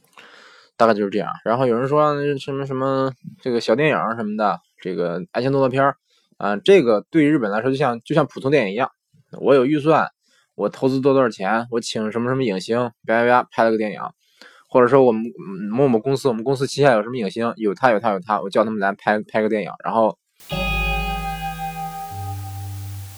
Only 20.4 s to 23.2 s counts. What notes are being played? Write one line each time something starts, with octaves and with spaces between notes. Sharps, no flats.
G#1 E3 F#3 G#4 G5 E7
G2